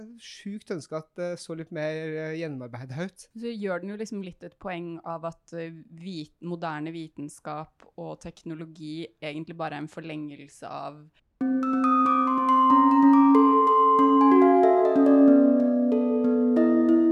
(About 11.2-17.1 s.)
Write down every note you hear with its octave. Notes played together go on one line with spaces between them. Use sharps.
C4
E6
C4
D#6
C4 D6
C6
C4
C6
C#4 A#5
A#5
C#4
D6
A4 C6
A4 C6
C#4 C6
G#5
F#4
F5
A4 E5
D#5
C#4
D5
B3
B3
A4
B3
E4 D#5
E4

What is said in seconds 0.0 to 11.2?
sjukt ønske at det så litt mer eh, gjennomarbeida ut. Så gjør den jo liksom litt et poeng av at eh, vit, moderne vitenskap og teknologi egentlig bare er en forlengelse av